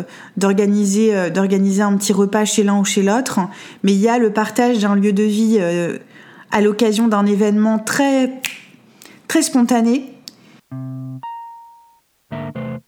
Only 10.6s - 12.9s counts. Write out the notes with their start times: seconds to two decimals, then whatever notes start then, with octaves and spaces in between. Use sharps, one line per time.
10.72 C3
11.23 A#5
12.31 D2 G#2 D3 A#3 A#4 E5
12.55 E2 C3 A3 B4 C5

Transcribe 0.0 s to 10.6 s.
d'organiser un petit repas chez l'un ou chez l'autre, mais il y a le partage d'un lieu de vie à l'occasion d'un événement très très spontané.